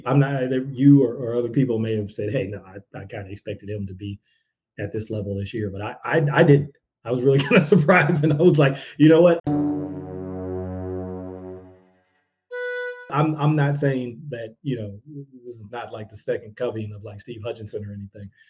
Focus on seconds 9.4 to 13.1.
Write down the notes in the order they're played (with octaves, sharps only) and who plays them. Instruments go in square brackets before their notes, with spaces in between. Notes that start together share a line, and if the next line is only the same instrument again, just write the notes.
[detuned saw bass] F#2 [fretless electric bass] D3
[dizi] B4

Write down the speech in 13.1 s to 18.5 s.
I'm I'm not saying that you know this is not like the second Coving of like Steve Hutchinson or anything.